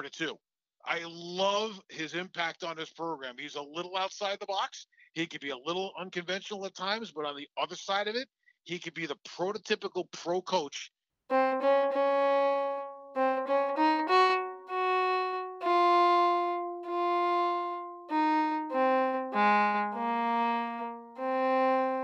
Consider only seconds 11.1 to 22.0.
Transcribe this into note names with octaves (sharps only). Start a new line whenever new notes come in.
C4
C#4
C#4
C4
C#4
D#4
F#4
F#4
F4
F4
D#4
C4
G#3
A#3
C4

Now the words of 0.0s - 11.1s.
to two. I love his impact on this program. He's a little outside the box. He could be a little unconventional at times, but on the other side of it, he could be the prototypical pro coach